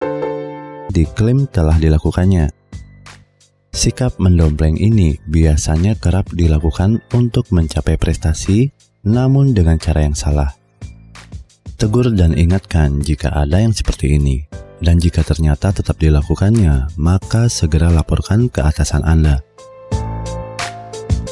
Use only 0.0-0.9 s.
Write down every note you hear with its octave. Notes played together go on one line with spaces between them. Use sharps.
D3 A4 C5
D3 A4 C5